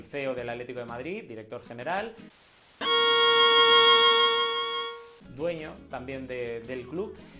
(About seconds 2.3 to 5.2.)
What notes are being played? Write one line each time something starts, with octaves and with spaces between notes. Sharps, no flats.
A#4 C#6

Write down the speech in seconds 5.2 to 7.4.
dueño también del club